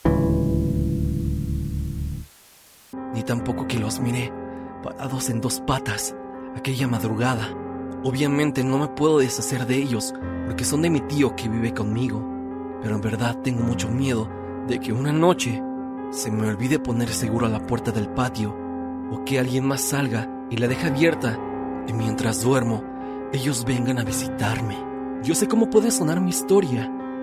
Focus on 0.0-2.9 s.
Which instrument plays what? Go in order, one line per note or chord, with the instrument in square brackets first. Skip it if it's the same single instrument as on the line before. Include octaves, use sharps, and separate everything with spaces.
[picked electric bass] D1 C#2 E3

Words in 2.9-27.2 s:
ni tampoco que los miré parados en dos patas aquella madrugada. Obviamente no me puedo deshacer de ellos porque son de mi tío que vive conmigo, pero en verdad tengo mucho miedo de que una noche se me olvide poner seguro la puerta del patio o que alguien más salga y la deje abierta y mientras duermo, ellos vengan a visitarme. Yo sé cómo puede sonar mi historia.